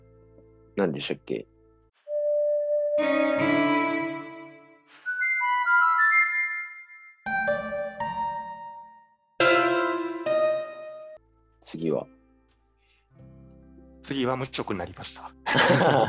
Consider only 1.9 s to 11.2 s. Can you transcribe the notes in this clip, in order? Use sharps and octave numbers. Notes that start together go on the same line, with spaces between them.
D5
C#4 D#4
D3 E4
F#6
C7
B5
F6
E6
A6
C7
G5
D5
A#5
E4 F4 C5
D#5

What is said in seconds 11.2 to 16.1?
次は。次は無職になりました。